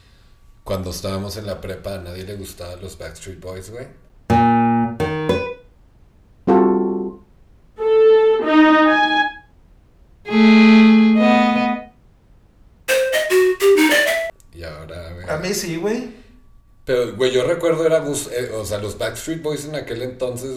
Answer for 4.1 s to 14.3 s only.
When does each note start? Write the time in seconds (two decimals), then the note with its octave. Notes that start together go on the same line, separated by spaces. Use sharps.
4.30 A#2
5.00 D#3
5.29 B4
6.47 G3 C4 F4 F#4 A4
7.82 A4
8.44 D#4
8.88 G#5
10.29 A3 G#4
11.17 B3 D#5
12.89 C5
13.12 D#5
13.30 F#4
13.61 G4
13.77 D#4
13.90 D5
14.07 E5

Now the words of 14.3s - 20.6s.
Y ahora, güey. A mí sí, güey. Pero, güey, yo recuerdo era gus- eh, o sea, los Backstreet Boys en aquel entonces,